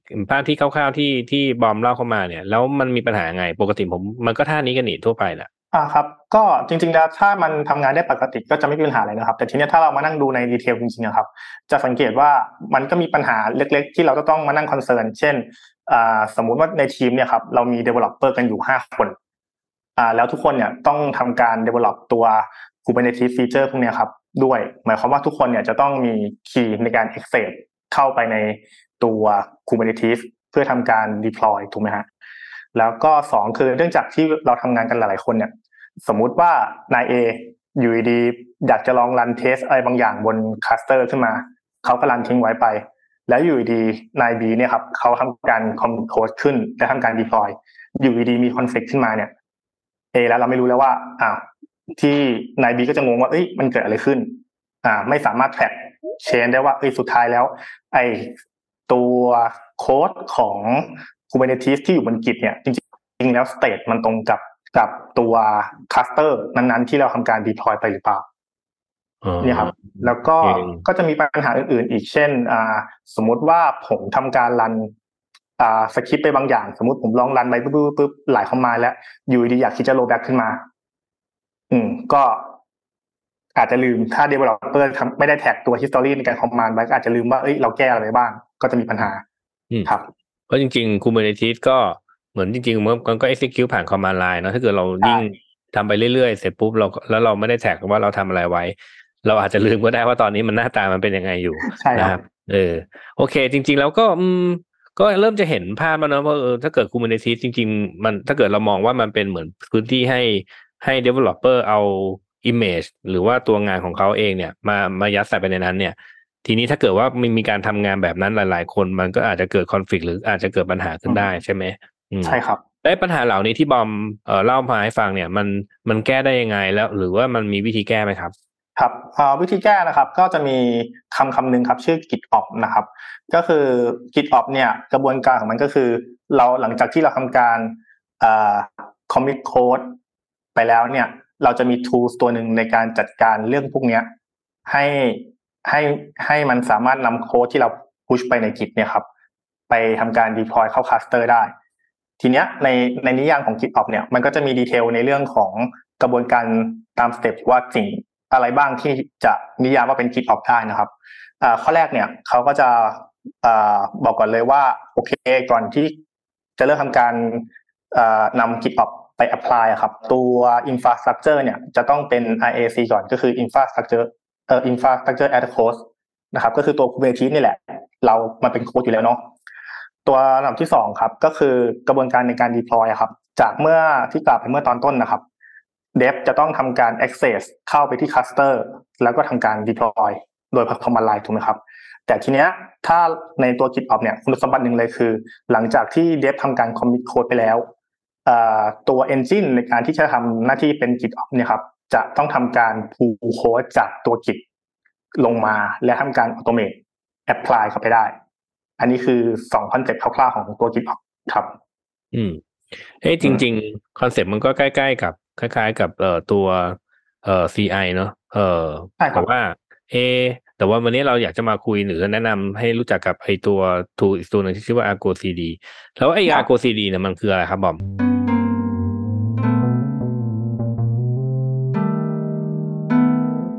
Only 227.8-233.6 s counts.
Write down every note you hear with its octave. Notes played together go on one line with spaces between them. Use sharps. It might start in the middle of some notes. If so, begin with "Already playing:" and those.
Already playing: G2
B3 C#4
A#3 C4
F#2
G2
G#2
A2
C4
A#2 A3 B3
B2
C#3
B2
A#2
A2
A#2
A#2
A#2
B2
C3
D#3 G3 A3
A3 B3
F3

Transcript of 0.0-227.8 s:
ภาพที่คร่าวๆที่ที่บอมเล่าเข้ามาเนี่ย แล้วมันมีปัญหาไงปกติผมมันก็ท่านี้กันหนีทั่วไปแหละอ่าครับก็จริง ๆ แล้วถ้ามันทำงานได้ปกติก็จะไม่มีปัญหาอะไรนะครับ แต่ทีนี้ถ้าเรามานั่งดูใน detail จริงๆครับ จะสังเกตว่า มันก็มีปัญหาเล็ก ๆ ที่เราจะต้องมานั่ง concern เช่น อ่าสมมุติว่าในทีมเนี่ยครับเรามี developer กันอยู่ห้าคน อ่าแล้วทุกคนเนี่ยต้องทำการ develop ตัว Kubernetes feature พวกนี้ครับ ด้วย หมายความว่าทุกคนเนี่ยจะต้องมี key ในการ access เข้าไปในตัว Kubernetes เพื่อทำการ deploy ถูกไหมฮะ แล้วก็สองคือเนื่องจากที่เราทำงานกันหลายๆคนเนี่ยสมมุติว่านายเออยู่ดี อยากจะลอง run test อะไรบางอย่างบน cluster ขึ้นมา เขาก็ run ทิ้งไว้ไป แล้วอยู่ดี นายบีเนี่ยครับเขาทำการ commit code ขึ้นและทำการ deploy อยู่ดีมี conflict ขึ้นมาเนี่ย เอแล้วเราไม่รู้แล้วว่าอ้าวที่นายบีก็จะงงว่าเอ้ยมันเกิดอะไรขึ้น อ่า ไม่สามารถ track change ได้ว่าเอ้ยสุดท้ายแล้ว ไอตัวโค้ดของ Kubernetes ที่อยู่บน Git เนี่ย จริงๆแล้ว state มันตรงกับ กับตัว cluster นั้นๆ ที่เราทำการ deploy ไปหรือเปล่า เนี่ยครับแล้วก็ก็จะมีปัญหาอื่นๆ อีกเช่น อ่าสมมุติว่าผมทำการรันอ่าสคริปต์ไปบางอย่าง สมมติผมลองรันไปปุ๊บปุ๊บหลายคอมมานด์แล้วอยู่ดีอยากคิดจะโรแบ็กขึ้นมาอืม ก็ อาจจะลืมถ้า developer ทำไม่ได้แท็กตัว history ในการคอมมานด์ไว้อาจจะลืมว่าเอ้ยเราแก้อะไรบ้าง ก็จะมีปัญหาครับ เพราะจริงๆ Kubernetes ก็ เหมือนจริงๆมันก็ execute ผ่าน command line เนาะถ้าเกิดเรายิ่ง ทำไปเรื่อยๆ เสร็จปุ๊บเราแล้วเราไม่ได้แท็กว่าเราทำอะไรไว้เราอาจจะลืมก็ได้ว่าตอนนี้มันหน้าตามันเป็นยังไงอยู่นะครับเออโอเค จริง ๆ แล้วก็อืม ก็เริ่มจะเห็นภาพแล้วนะว่าเออถ้าเกิด Kubernetes จริง ๆ มันถ้าเกิดเรามองว่ามันเป็นเหมือนพื้นที่ให้ ให้ developer เอา image หรือว่าตัวงานของเขาเองเนี่ย มามายัดใส่ไปในนั้นเนี่ย ทีนี้ถ้าเกิดว่ามีมีการทำงานแบบนั้นหลาย ๆ คนมันก็อาจจะเกิดคอนฟ lict หรืออาจจะเกิดปัญหาขึ้นได้ใช่ไหม ใช่ครับและปัญหาเหล่านี้ที่บอมเอ่อเล่ามาให้ฟังเนี่ย มันมันแก้ได้ยังไงแล้ว หรือว่ามันมีวิธีแก้ไหมครับครับวิธีแก้นะครับ ก็จะมี คำคำหนึ่งครับ ชื่อ Git op นะครับ ก็คือ Git op เนี่ยกระบวนการของมันก็คือ เราหลังจากที่เราทำการอ่า commit code ไปแล้วเนี่ย เราจะมี tools ตัวหนึ่งในการจัดการเรื่องพวกนี้ ให้ให้ให้มันสามารถนำโค้ดที่เรา พุชไปใน Git เนี่ยครับ ไปทำการ deploy เข้า cluster ได้ ทีเนี้ยใน ในนิยามของ GitOps เนี่ยมันก็จะมีดีเทลในเรื่องของ กระบวนการตามสเต็ปว่าสิ่งอะไรบ้างที่จะ นิยามว่าเป็น GitOps ได้นะครับ ข้อแรกเนี่ยเขาก็จะบอกก่อนเลยว่าโอเคก่อนที่จะเริ่มทำการ นำ GitOps ไป apply ครับตัว infrastructure เนี่ยจะต้องเป็น IAC ก่อนก็คือ infrastructure เอ่อ infrastructure as code นะครับก็คือตัว Kubernetes นี่แหละ เรามันเป็นโค้ดอยู่แล้วเนาะตัวลำดับที่สองครับก็คือ กระบวนการในการ deploy ครับ จากเมื่อ ที่กล่าวไปเมื่อตอนต้นนะครับ dev จะต้องทำการ access เข้าไปที่ cluster แล้วก็ทำการ deploy โดย command line ถูกไหมครับ แต่ทีเนี้ยถ้า ในตัว GitOps เนี่ยคุณสมบัติหนึ่งเลยคือ หลังจากที่ dev ทำการ commit code ไปแล้ว ตัว engine ในการที่จะทำหน้าที่เป็น GitOps เนี่ยครับ จะต้องทำการ pull code จากตัว Git ลงมาและทำการ automate apply เข้าไปได้ อันนี้คือ สอง concept คร่าวๆของตัว GitOps ครับ อืม เอ้จริง ๆ concept มันก็ใกล้ๆกับคล้าย ๆ กับเอ่อตัว เอ่อ CI เนาะเออ แต่ว่าเอแต่ว่าวันนี้เราอยากจะมาคุยหรือแนะนำให้รู้จักกับไอตัว tool อีกตัวหนึ่งที่ชื่อว่า Argo CD แล้วไอ Argo CD เนี่ยมันคืออะไรครับบอม